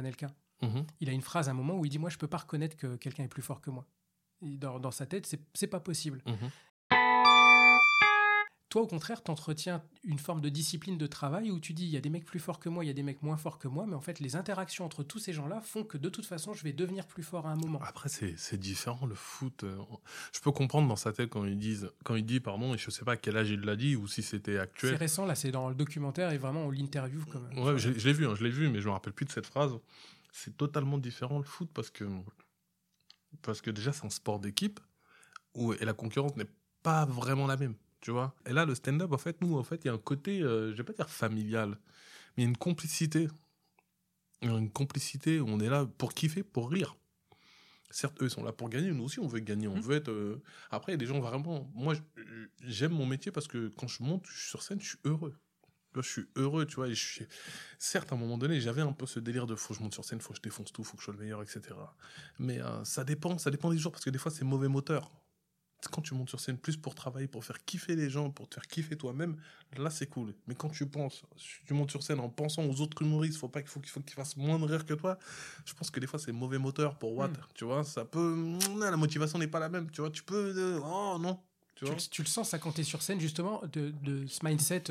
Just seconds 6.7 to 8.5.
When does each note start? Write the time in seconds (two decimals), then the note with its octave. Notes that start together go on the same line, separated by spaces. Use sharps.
6.92 B3 A4 B5
7.25 D6
8.02 G#4